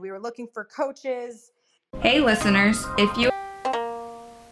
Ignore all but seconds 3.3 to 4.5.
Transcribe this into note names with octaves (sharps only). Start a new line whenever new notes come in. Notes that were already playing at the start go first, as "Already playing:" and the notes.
Already playing: G4
C4
A#3